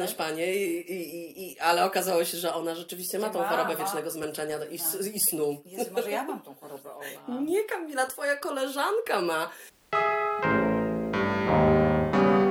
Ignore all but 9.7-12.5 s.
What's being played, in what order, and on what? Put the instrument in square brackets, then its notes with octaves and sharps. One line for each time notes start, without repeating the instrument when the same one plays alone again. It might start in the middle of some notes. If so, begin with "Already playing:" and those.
[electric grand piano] G#4 D#6 [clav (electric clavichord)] E5
[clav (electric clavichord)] A1 A#4 C5
[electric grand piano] G2
[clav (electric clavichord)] D#2 G#2
[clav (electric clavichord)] C#3 [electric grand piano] G3 B3